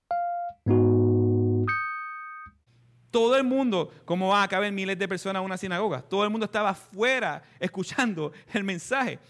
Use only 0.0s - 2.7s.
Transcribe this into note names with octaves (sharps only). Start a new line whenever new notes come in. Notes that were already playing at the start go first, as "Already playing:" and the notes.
F5
G#2 B3 D#4 F#4
D#6 G6 C#7